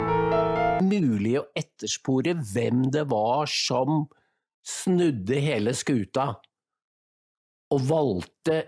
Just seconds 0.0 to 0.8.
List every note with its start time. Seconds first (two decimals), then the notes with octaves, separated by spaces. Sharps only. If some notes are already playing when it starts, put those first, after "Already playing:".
Already playing: A2 E3 A4
0.08 A#4
0.32 E5
0.56 F5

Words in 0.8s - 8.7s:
mulig å etterspore hvem det var som snudde hele skuta og valgte,